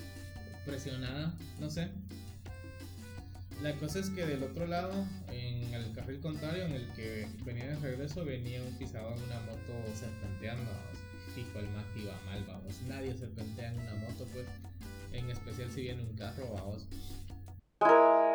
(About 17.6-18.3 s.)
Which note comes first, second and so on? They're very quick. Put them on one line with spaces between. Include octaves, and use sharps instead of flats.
G#3 E4 A#4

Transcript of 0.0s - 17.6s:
presionada, no sé. La cosa es que del otro lado, en el carril contrario, en el que venía de regreso, venía un pisado en una moto serpenteando. vamos. Fijo, el más iba mal, vamos. Nadie serpentea en una moto, pues. En especial si viene un carro, vamos.